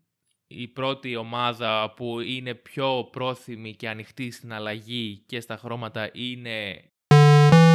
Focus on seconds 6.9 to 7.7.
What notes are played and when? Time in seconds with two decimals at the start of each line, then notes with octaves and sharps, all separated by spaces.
7.11 D3
7.52 E3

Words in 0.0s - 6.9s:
η πρώτη ομάδα που είναι πιο πρόθυμη και ανοιχτή στην αλλαγή και στα χρώματα είναι